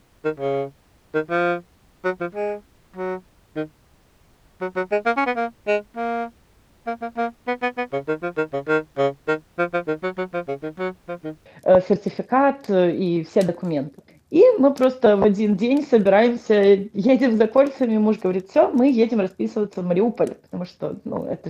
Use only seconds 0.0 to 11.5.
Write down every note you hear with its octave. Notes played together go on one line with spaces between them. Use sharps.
D#3
C#3
D#3
F3
F#3
F3
G#3
F#3
D#3
F#3
F#3
G#3
A#3
C#4
B3
A#3
G#3
A#3
A#3
A#3
A#3
B3
B3
B3
C#3
D#3
F3
D#3
C#3
D#3
C#3
D#3
F3
F3
D#3
F#3
F#3
F3
C#3
D#3
F#3
F3
D#3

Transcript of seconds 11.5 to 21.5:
э, сертификат э, и все документы. И мы просто в один день собираемся, едем за кольцами, муж говорит, все, мы едем расписываться в Мариуполь, потому что ну, это